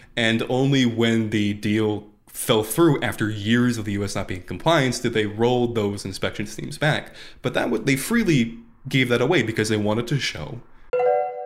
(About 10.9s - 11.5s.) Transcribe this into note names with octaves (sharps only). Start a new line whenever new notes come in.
B4
F#5
D5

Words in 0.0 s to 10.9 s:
And only when the deal fell through after years of the U.S. not being in compliance did they roll those inspection teams back. But that would they freely gave that away because they wanted to show